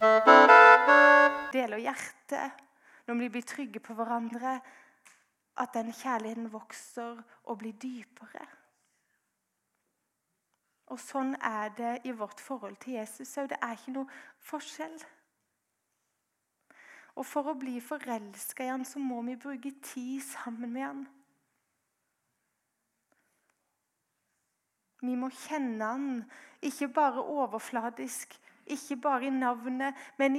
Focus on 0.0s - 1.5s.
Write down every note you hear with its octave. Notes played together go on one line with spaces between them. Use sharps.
A3 E5
C4 D4 E4 A4
A4 B4 F5 A5
D4 C#5